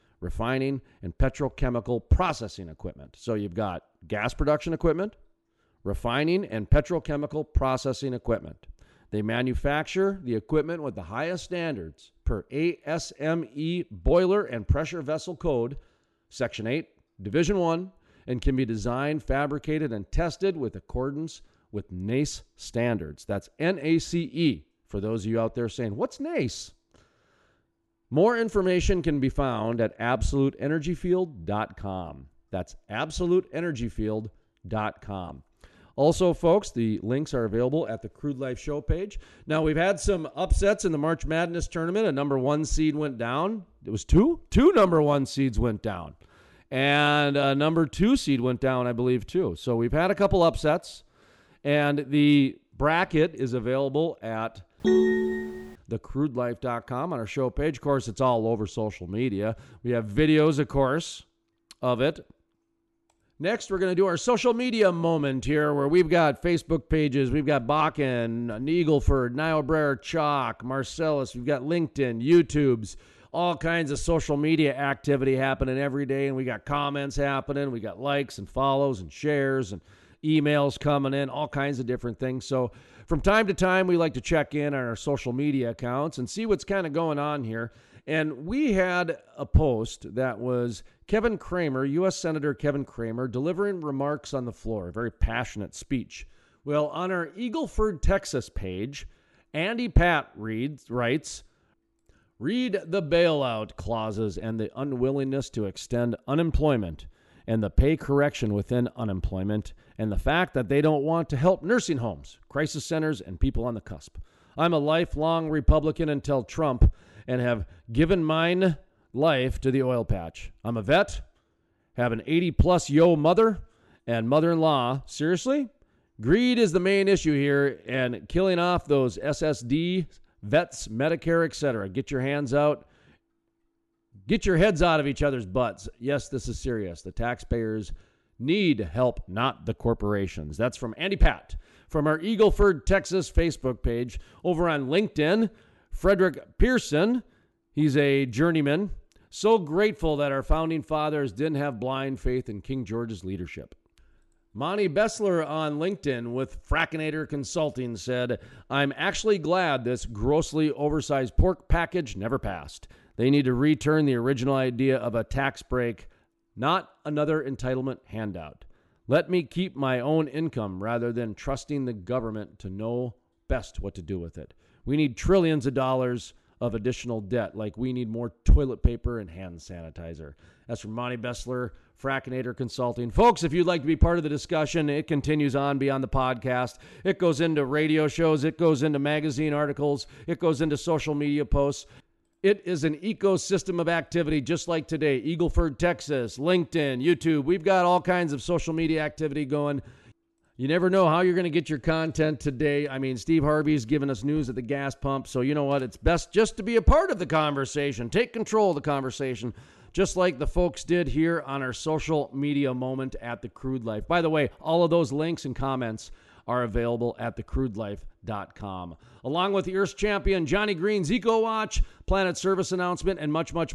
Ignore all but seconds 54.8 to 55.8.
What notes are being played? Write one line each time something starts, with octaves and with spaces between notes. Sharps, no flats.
A3 F#4 A#6